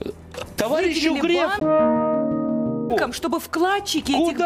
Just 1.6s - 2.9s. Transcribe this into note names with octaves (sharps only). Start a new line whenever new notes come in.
D#3 D#4 D#5
A#3
D#3
C#4
D#3
A#3
C3